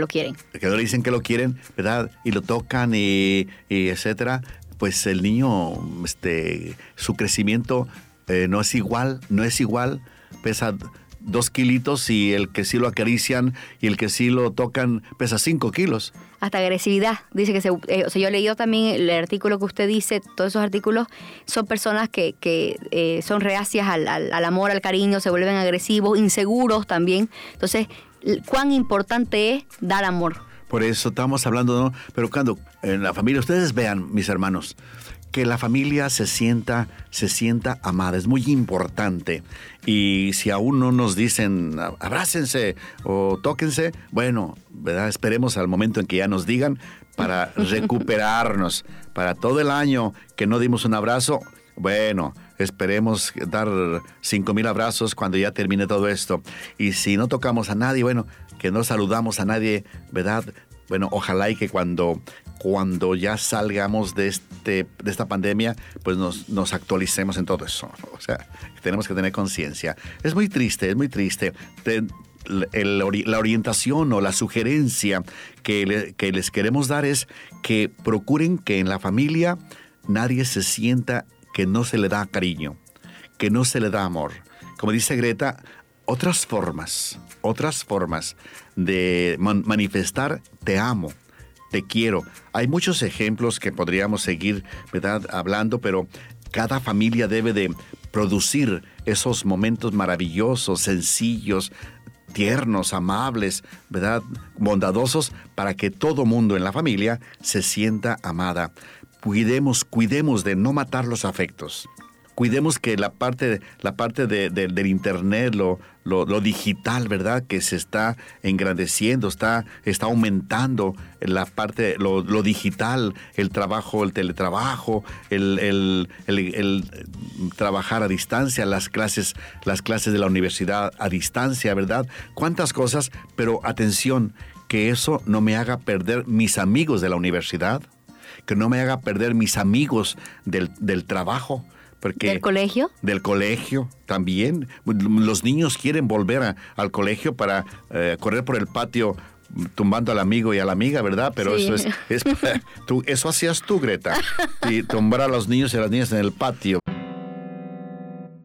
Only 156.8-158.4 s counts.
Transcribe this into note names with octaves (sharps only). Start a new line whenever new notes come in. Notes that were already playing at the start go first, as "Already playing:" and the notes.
E3 F#3 G3 B3 C4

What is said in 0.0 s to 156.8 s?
lo quieren. Que no le dicen que lo quieren, ¿verdad? Y lo tocan y, etcétera. Pues el niño, este, su crecimiento eh, no es igual, no es igual, pesa dos kilitos y el que sí lo acarician y el que sí lo tocan pesa cinco kilos. Hasta agresividad. Dice que se, eh, o sea, yo he leído también el artículo que usted dice, todos esos artículos son personas que, que eh, son reacias al, al, amor, al cariño, se vuelven agresivos, inseguros también. Entonces, cuán importante es dar amor. Por eso estamos hablando, ¿no? Pero cuando en la familia, ustedes vean, mis hermanos, que la familia se sienta, se sienta amada, es muy importante. Y si aún no nos dicen abrácense o tóquense, bueno, ¿verdad? Esperemos al momento en que ya nos digan para recuperarnos, para todo el año que no dimos un abrazo, bueno, esperemos dar cinco mil abrazos cuando ya termine todo esto. Y si no tocamos a nadie, bueno, que no saludamos a nadie, ¿verdad? Bueno, ojalá y que cuando cuando ya salgamos de, este, de esta pandemia, pues nos, nos actualicemos en todo eso. O sea, tenemos que tener conciencia. Es muy triste, es muy triste. la orientación o la sugerencia que, que les queremos dar es que procuren que en la familia nadie se sienta que no se le da cariño, que no se le da amor. Como dice Greta, otras formas, otras formas de manifestar te amo, te quiero. Hay muchos ejemplos que podríamos seguir hablando, pero cada familia debe de producir esos momentos maravillosos, sencillos, tiernos, amables, ¿verdad? bondadosos, para que todo mundo en la familia se sienta amada. Cuidemos, cuidemos de no matar los afectos cuidemos que la parte, la parte de, del Internet, lo, lo, digital, ¿verdad? Que se está engrandeciendo, está, está aumentando la parte, lo, digital, el trabajo, el teletrabajo, el, el, el, trabajar a distancia, las clases, las clases de la universidad a distancia, ¿verdad? Cuántas cosas, pero atención, que eso no me haga perder mis amigos de la universidad, que no me haga perder mis amigos del, del trabajo, ¿Del colegio? Del colegio también. Los niños quieren volver al colegio para eh, correr por el patio tumbando al amigo y a la amiga, ¿verdad? Pero eso es, tú, eso hacías tú, Greta, y tumbar a los niños y a las niñas en el patio,